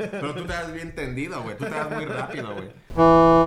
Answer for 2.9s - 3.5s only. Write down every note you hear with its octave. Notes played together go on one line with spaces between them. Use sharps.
E3